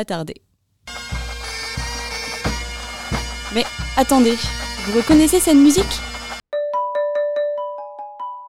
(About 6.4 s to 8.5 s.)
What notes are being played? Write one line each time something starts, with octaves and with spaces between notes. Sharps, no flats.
D5
B5
D5
D5
D5
B5
G#5
G#5
B5